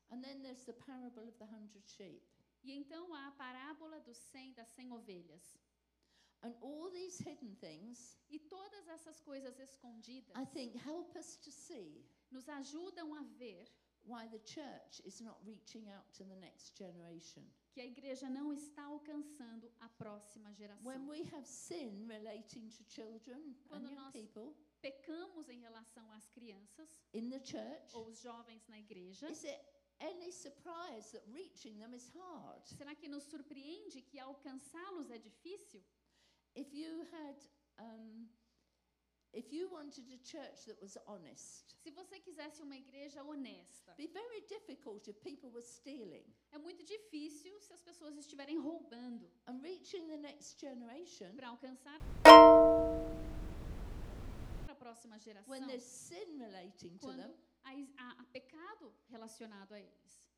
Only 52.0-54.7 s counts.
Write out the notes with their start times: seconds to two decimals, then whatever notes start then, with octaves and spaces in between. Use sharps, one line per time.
52.25 D#4 A#4 E5 C6